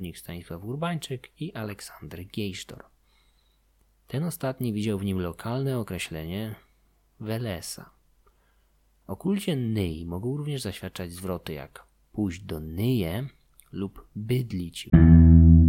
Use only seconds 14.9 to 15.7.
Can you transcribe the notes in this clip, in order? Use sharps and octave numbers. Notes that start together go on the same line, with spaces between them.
E2